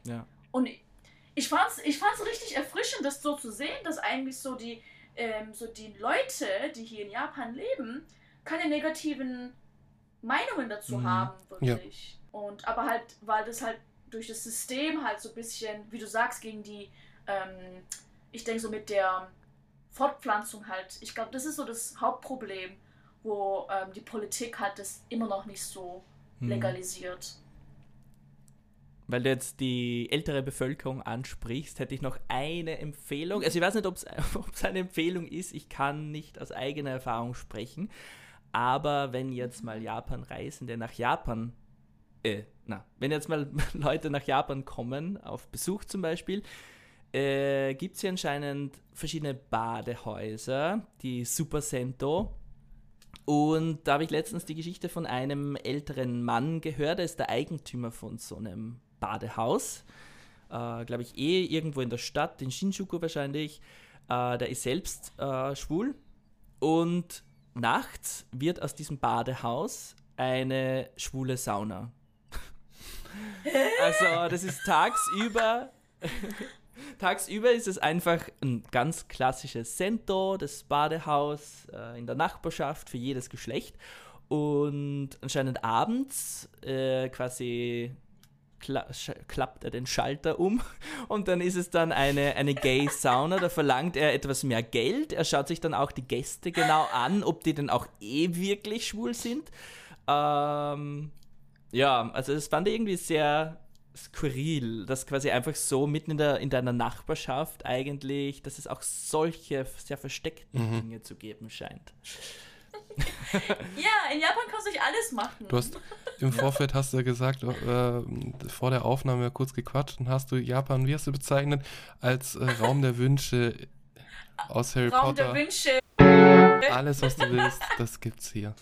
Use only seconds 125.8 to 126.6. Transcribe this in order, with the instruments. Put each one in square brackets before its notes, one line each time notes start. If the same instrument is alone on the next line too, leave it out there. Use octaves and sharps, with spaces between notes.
[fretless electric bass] C#3 [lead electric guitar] F#3 [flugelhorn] A4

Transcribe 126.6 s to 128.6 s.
Alles, was du willst, das gibt's hier.